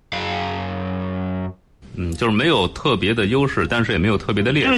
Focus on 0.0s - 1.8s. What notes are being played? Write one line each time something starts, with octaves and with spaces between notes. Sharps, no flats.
F#2 F5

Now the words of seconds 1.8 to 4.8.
嗯，就是没有特别的优势，但是也没有特别的劣势。